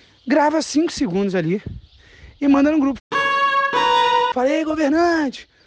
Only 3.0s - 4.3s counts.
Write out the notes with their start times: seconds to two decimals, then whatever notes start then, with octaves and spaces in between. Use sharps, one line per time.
3.12 C#5
3.73 B4 A#5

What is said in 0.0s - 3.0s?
grava 5 segundos ali e manda no grupo.